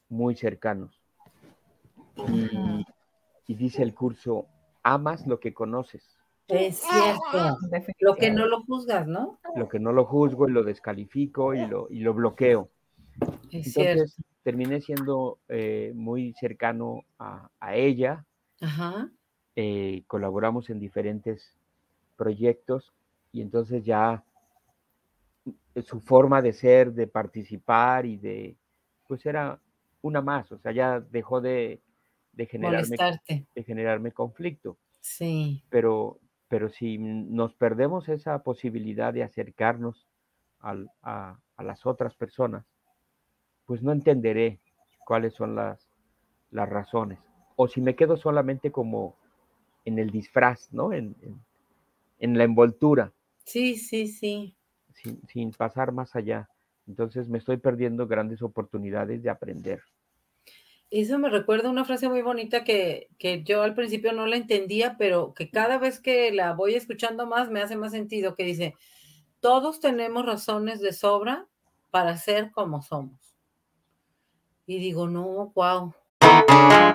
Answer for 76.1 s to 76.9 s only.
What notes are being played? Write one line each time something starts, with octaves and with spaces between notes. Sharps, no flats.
D#3 E3 B3 D#4 A4
C#3 C#4 D4
G2 F3 G#3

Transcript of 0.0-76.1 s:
muy cercanos. Y, y, dice el curso, amas lo que conoces. Es cierto. Lo que no lo juzgas, ¿no? Lo que no lo juzgo y lo descalifico y lo, y lo bloqueo. Es Entonces, terminé siendo eh, muy cercano a, ella. Ajá. Eh, colaboramos en diferentes proyectos y entonces ya su forma de ser, de participar y de, pues era una más, o sea, ya dejó de, de generarme, de generarme conflicto. Sí. Pero pero si nos perdemos esa posibilidad de acercarnos a, las otras personas, pues no entenderé cuáles son las, las razones. O si me quedo solamente como en el disfraz, ¿no? En, la envoltura. Sí, sí, sí. Sin, sin, pasar más allá. Entonces me estoy perdiendo grandes oportunidades de aprender. Eso me recuerda una frase muy bonita que, yo al principio no la entendía, pero que cada vez que la voy escuchando más me hace más sentido, que dice, todos tenemos razones de sobra para ser como somos. Y digo, no, wow.